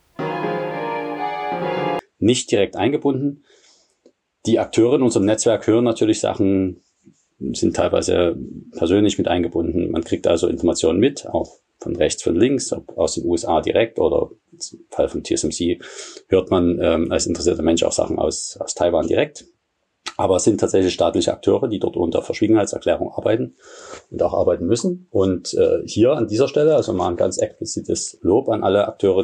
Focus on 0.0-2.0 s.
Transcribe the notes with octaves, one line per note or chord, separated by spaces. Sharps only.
D#3 F#3 F4 B4 F5 G#5
F3 G#3
D4 F4 A#4 D5 G#5
G#4 D5 F#5
F3
D#3 F#3 G#4 B4 F5 G#5
D3 F3